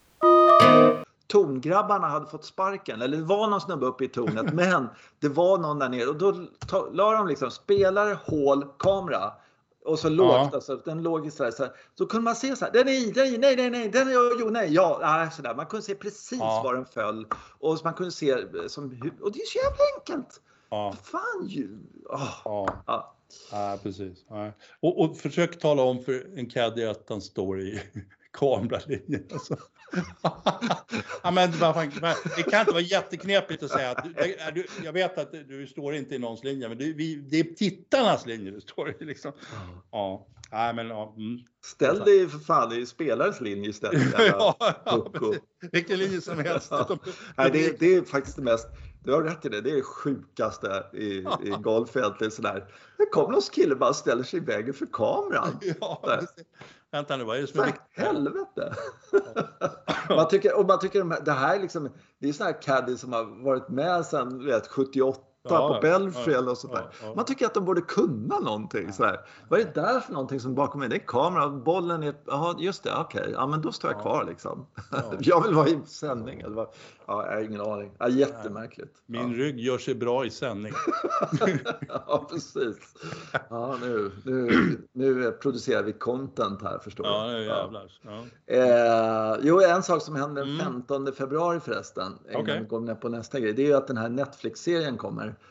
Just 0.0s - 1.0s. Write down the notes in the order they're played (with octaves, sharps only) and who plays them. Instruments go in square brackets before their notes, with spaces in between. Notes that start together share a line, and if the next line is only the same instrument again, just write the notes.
[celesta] F4 [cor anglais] D#5
[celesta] E5 D6
[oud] D#3 B3 C4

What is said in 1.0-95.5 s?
Tongrabbarna hade fått sparken, eller det var någon snubbe uppe i tornet, men det var någon där nere och då la de liksom spelare, hål, kamera. Och så lågt, ja. alltså, den låg så här, så här. Så kunde man se så här, den är i, den är i, nej, nej, nej, den är, jo, nej, ja, nej, så där. Man kunde se precis ja. var den föll. Och man kunde se som, och det är så jävla enkelt. Ja. Fan ju. Oh. Ja. ja. Ja, precis. Ja. Och, och försök tala om för en caddy att han står i kameralinjen. Alltså. ja, men, det kan inte vara jätteknepigt att säga att du, jag vet att du står inte i någons linje, men du, vi, det är tittarnas linje du står i. Liksom. Ja. Nej, men, ja, mm. Ställ dig för fan i spelarens linje istället. ja, ja, vilken linje som helst. Nej, det, det är faktiskt det mest du har rätt i det. Det är det sjukaste i, i golffältet. Sådär. Det kommer någon kille bara ställer sig i vägen för kameran. Ja, Vänta nu, vad är det som är viktigt? helvete! man tycker, och man tycker det här är liksom, det är sådana här caddies som har varit med sedan vet, 78 ja, på Belfry och sånt där. Man tycker att de borde kunna någonting. Sådär. Vad är det där för någonting som bakom mig? Det är kameran, bollen är... Ja, just det, okej. Okay. Ja, men då står jag kvar liksom. jag vill vara i sändning. Eller vad? Ja, jag har ingen aning. Ja, jättemärkligt. Min rygg gör sig bra i sändning. ja, precis. Ja, nu, nu, nu producerar vi content här förstår du. Ja, nu jävlar. Eh, jo, en sak som hände den 15 mm. februari förresten, innan okay. vi går på nästa grej, det är ju att den här Netflix-serien kommer